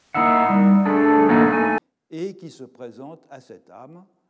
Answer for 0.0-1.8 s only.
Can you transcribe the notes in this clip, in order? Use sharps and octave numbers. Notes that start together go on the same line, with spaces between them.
A#3 D#4 E4 E5 F#5
G3
A3 D4 G#4 A4
F#3 A3 A#3 D#4
A3 G#5